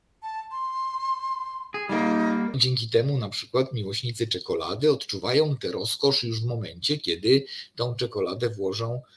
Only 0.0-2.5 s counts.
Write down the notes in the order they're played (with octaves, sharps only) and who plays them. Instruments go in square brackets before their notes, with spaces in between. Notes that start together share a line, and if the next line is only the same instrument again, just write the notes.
[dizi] A5
C6
[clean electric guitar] G#4
[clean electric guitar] G3 A#3 [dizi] D#4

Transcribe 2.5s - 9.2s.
dzięki temu na przykład miłośnicy czekolady odczuwają tę rozkosz już w momencie, kiedy tą czekoladę włożą